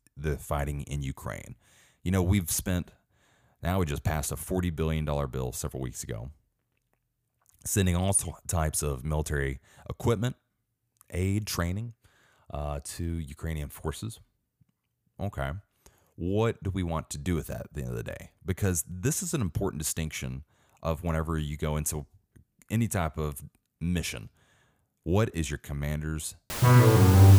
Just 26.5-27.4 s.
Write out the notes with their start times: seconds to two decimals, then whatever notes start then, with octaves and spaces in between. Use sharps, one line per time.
26.62 B2
26.79 A2
26.96 F#2
27.13 G2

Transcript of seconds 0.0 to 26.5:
the fighting in Ukraine? You know, we've spent, now we just passed a $40 billion bill several weeks ago, sending all types of military equipment, aid, training uh, to Ukrainian forces. Okay. What do we want to do with that at the end of the day? Because this is an important distinction of whenever you go into any type of mission. What is your commander's